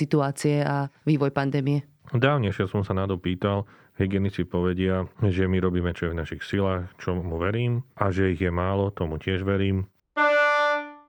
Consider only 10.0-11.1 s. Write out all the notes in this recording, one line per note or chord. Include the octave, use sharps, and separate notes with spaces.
D4